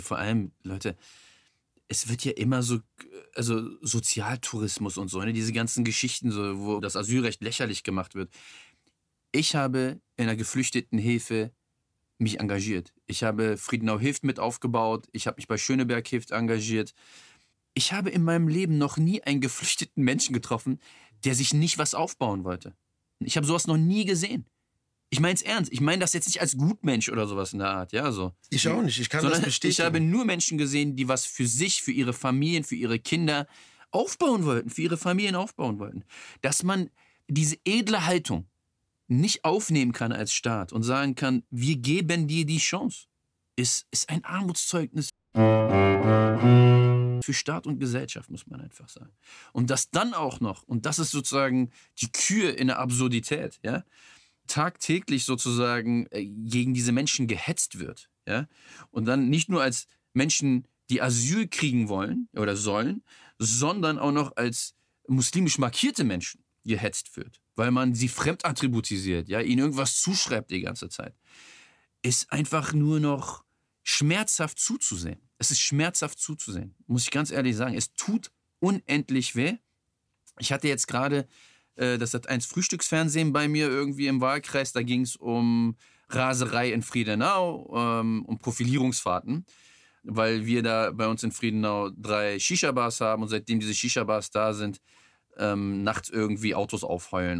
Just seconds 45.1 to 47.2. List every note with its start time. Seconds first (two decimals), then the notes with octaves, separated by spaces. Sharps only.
45.35 A2
45.70 G2
46.04 A2
46.38 B2